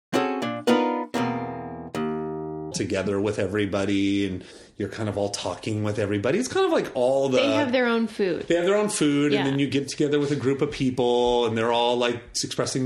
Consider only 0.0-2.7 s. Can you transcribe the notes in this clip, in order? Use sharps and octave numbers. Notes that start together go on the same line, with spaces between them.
C4 C#4 F#4 G#4 A4
A#2 D4
B3 D4 D#4 F4 A#4 B4
E2 B2 A#3 C4
D#2